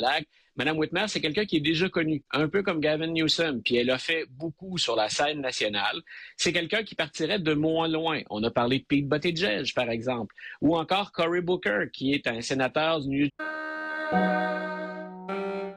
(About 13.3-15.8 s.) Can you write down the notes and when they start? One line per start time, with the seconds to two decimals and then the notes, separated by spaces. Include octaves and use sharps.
13.40 D#4
14.12 F#3 B4 F#5
15.29 G3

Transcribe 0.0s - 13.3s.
Lacs, Madame Whitmer, c'est quelqu'un qui est déjà connu, un peu comme Gavin Newsom, puis elle a fait beaucoup sur la scène nationale. C'est quelqu'un qui partirait de moins loin. On a parlé de Pete Buttigieg, par exemple, ou encore Cory Booker, qui est un sénateur du New